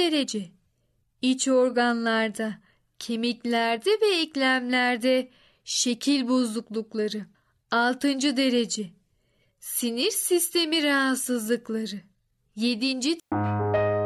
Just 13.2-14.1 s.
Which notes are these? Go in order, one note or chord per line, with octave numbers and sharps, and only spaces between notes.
G#2
G#3
D#5